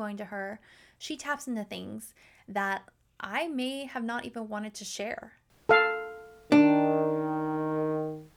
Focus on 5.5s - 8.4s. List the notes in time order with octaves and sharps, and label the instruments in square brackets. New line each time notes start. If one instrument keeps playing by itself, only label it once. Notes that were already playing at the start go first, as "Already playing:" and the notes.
[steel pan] A4 F5
[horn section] D#3 [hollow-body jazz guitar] D4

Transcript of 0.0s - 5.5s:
going to her, she taps into things that I may have not even wanted to share.